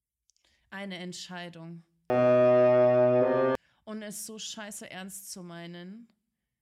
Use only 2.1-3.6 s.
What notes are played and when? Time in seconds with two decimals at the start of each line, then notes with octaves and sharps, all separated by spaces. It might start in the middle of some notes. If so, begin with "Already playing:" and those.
Already playing: B2
3.22 C3